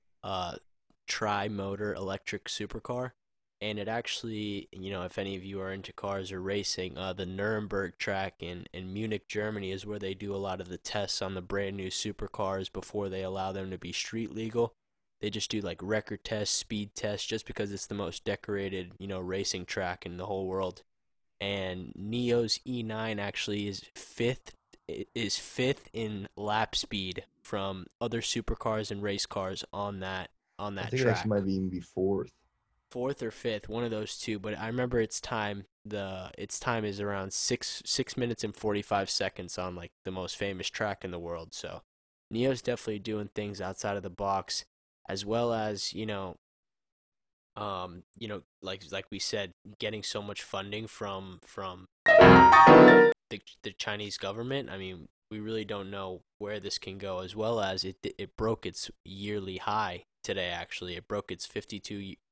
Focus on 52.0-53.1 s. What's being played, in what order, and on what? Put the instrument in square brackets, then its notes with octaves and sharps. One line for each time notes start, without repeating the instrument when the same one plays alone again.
[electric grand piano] D#5 E5 A#6
C2 F2 F#4 A#4
A#5 F6
G5 A#5 C#6 D#6 A6
D3 D#3 F#3 B3 E4
A#4 A6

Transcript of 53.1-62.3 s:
the the Chinese government. I mean we really don't know where this can go as well as it it broke its yearly high today actually. It broke its 52